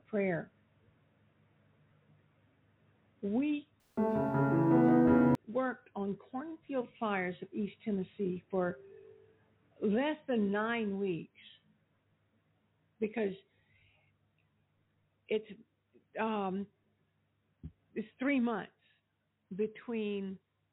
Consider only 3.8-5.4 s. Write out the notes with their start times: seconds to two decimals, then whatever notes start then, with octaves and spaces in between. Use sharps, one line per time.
3.97 A3
4.15 C#3
4.34 C#3
4.52 E3
4.71 B3
4.88 D#4
5.07 C#3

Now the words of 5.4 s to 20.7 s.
worked on cornfield flyers of East Tennessee for less than nine weeks because it's um, it's three months between